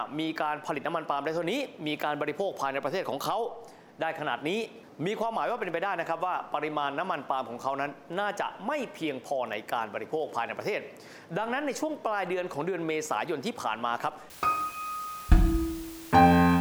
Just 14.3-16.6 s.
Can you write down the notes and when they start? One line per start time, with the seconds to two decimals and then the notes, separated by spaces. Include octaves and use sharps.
14.43 D#6
15.32 E4
16.13 F2 G5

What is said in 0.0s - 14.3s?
มีการผลิตน้ำมันปาล์มได้เท่านี้ มีการบริโภคภายในประเทศของเขาได้ขนาดนี้มีความหมายว่าเป็นไปได้นะครับว่าปริมาณน้ำมันปาล์มของเขานั้นน่าจะไม่เพียงพอในการบริโภคภายในประเทศดังนั้นในช่วงปลายเดือนของเดือนเมษายนที่ผ่านมาครับ